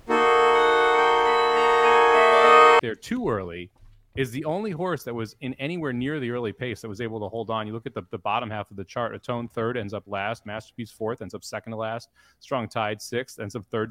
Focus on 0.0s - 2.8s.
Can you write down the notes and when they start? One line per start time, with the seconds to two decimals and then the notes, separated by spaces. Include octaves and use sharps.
0.09 A#3 D#4 F#4 A4
0.54 F#5
0.98 G5
1.26 B5
1.55 A#5
1.84 G#5
2.14 E5
2.32 D5
2.43 D#5